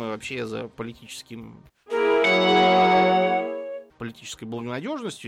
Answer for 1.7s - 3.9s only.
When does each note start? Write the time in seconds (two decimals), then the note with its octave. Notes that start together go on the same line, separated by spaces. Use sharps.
1.91 A#3 E4 G#4 A#4
2.25 F#3 C#5 F#5